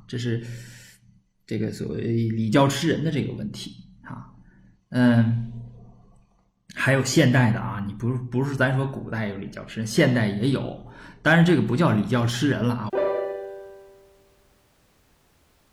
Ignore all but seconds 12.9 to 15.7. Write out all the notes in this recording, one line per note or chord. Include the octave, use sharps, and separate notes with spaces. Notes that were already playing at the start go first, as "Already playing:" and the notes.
G4 B4 D5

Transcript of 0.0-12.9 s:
这是这个所谓礼教吃人的这个问题啊。嗯，还有现代的啊，你不是不是咱说古代有礼教吃人，现代也有，但是这个不叫礼教吃人了啊。